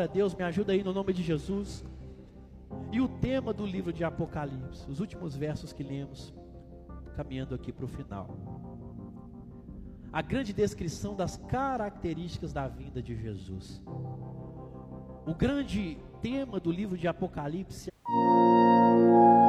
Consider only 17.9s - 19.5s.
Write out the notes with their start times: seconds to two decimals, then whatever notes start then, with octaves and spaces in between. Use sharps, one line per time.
18.07 A#2 F3 A#3 C#4 A#5
19.11 G#5